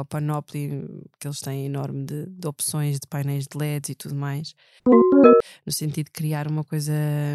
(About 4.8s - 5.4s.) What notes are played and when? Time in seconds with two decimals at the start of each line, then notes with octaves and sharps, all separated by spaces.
4.86 B3
4.92 A#3 F#4
5.12 C#4
5.23 B3 A#4 D#5